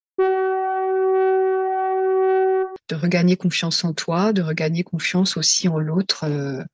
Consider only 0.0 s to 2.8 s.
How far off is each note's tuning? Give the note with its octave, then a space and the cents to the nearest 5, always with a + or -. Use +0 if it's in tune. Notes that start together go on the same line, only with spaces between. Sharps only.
F#4 +40